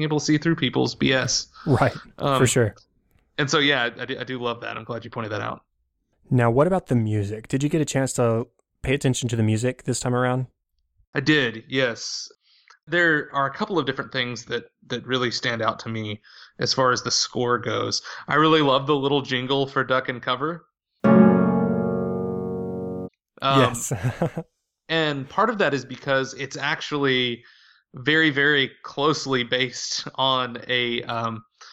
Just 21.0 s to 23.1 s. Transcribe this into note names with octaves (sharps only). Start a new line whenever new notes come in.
F#2 A#2 C#3 A3 C#4 G#5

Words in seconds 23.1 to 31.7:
Um, yes. and part of that is because it's actually very, very closely based on a um,